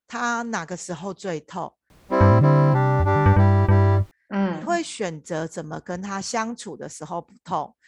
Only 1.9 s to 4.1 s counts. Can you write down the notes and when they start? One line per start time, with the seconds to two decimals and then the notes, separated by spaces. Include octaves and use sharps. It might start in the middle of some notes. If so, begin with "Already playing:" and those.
2.10 G3 C4 E4
2.21 G2
2.31 A2
2.41 D3 G3 C4 E4
2.73 C3 G3 D4 G4
3.00 E2
3.04 G2 G3 D4 G4
3.16 D3
3.26 G2
3.36 G2 G3 E4 G4
3.68 G2 G3 E4 G4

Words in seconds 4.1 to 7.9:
嗯，你会选择怎么跟他相处的时候不痛？